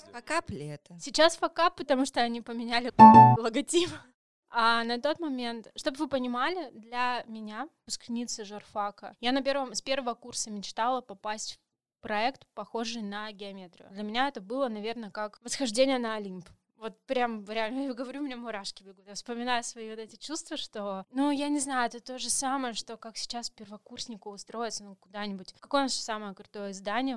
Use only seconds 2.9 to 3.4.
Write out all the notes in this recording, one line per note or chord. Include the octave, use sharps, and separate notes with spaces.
A3 A5
B2 A5